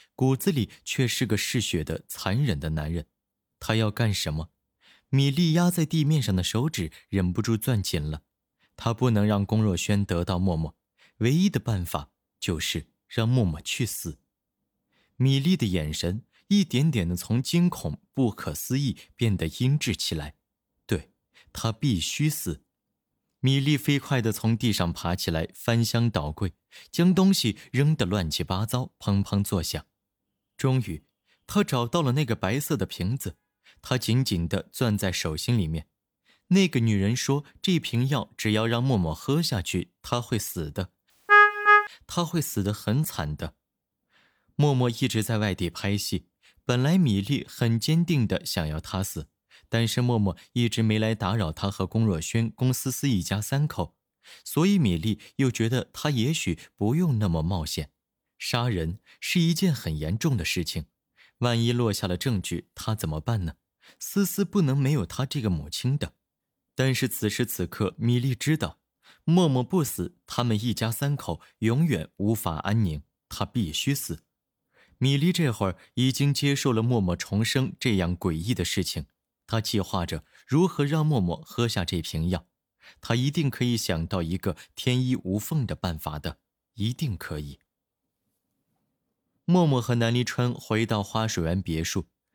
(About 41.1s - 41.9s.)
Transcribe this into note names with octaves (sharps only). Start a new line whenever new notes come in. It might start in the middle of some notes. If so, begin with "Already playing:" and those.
G#4
G#4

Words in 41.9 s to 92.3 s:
他会死得很惨的。”默默一直在外地拍戏。本来米粒很坚定的想要他死，但是默默一直没来打扰他和龚若轩、龚思思一家三口，所以米粒又觉得他也许不用那么冒险。杀人是一件很严重的事情，万一落下了证据，他怎么办呢？思思不能没有他这个母亲的。但是此时此刻，米粒知道，默默不死，他们一家三口永远无法安宁，他必须死。米莉这会儿已经接受了默默重生这样诡异的事情，她计划着如何让默默喝下这瓶药。她一定可以想到一个天衣无缝的办法的，一定可以。默默和南离川回到花水湾别墅，